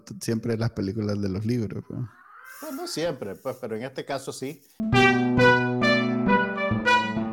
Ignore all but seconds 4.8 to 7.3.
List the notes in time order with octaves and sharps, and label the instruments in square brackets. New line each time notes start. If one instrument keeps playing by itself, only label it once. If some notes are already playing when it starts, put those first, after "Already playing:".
Already playing: [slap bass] A3
[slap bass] B2 [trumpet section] G4
[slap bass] B2 [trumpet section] B4
[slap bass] A3 [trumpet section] D5
[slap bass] G3 [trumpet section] B4
[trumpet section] D5
[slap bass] A2
[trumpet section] B4
[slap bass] A2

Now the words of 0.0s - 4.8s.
siempre las películas de los libros. Pues. pues. no siempre, pues, pero en este caso sí.